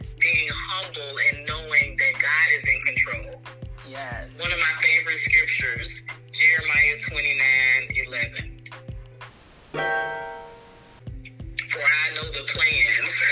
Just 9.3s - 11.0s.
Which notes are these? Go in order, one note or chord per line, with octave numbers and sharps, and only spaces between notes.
A#4 C#5 E5 G5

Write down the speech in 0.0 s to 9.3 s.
being humble and knowing that God is in control. Yes. One of my favorite scriptures, Jeremiah 29, 11.